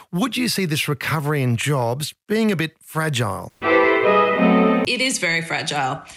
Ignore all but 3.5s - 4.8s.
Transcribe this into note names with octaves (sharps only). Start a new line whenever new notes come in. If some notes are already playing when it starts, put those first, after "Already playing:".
E4 G4 A4 B4 C5
G3 G#4 B4 D#5 E5
F#3 A3 B3 C4 A4 D#5